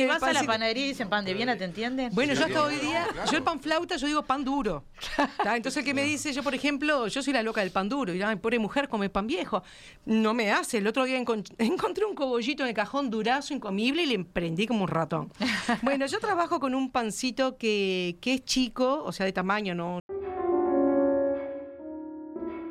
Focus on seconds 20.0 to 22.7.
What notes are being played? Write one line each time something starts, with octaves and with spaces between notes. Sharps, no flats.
G4
F#4
F4
D4
C#4
C#4
D4
D#4
E4